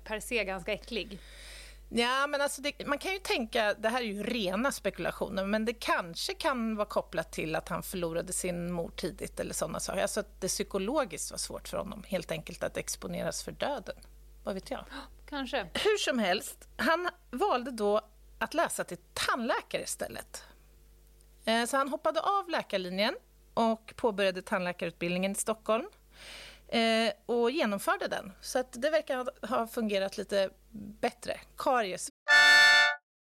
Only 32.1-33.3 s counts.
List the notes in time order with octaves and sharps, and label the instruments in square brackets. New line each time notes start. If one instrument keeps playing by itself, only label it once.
[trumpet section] D5 F5 F#5 A5